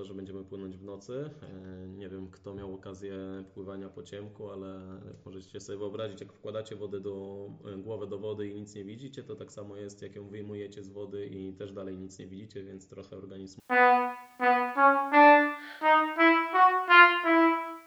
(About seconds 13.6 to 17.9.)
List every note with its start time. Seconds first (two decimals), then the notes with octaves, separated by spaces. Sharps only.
13.70 B3
14.42 B3
14.77 C#4
15.12 D4
15.83 D#4
16.18 E4
16.54 F#4
16.89 F4
17.25 E4